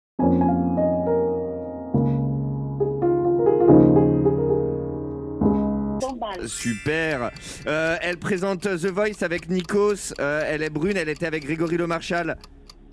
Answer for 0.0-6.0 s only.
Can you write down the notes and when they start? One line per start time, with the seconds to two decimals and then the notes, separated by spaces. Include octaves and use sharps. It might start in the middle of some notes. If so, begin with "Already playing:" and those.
0.19 F2 F3 A#3 C#4 G#5
0.41 G#5
0.48 F5
0.77 D#5
1.06 A#4
1.94 C#2 C#3 A#3
2.80 G#4
3.02 F4
3.24 F4
3.39 A#4
3.46 G#4
3.60 F4
3.68 D#2 C#3 F3 A#3 D#4 G#4
3.96 G#4
4.25 G#4
4.38 A#4
4.50 G#4
5.41 C#2 C#3 G#3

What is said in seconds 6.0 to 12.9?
Dombal. Super. Euh, elle présente The Voice avec Nikos. Euh, elle est brune, elle était avec Grégory Le Marchal.